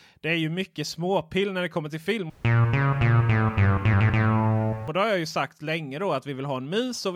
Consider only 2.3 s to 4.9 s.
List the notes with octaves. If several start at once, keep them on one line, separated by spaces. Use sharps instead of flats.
A#2
C#3
A#2
A2
G2
A2
G2
A2
A2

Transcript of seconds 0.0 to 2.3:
det är ju mycket småpill när det kommer till film.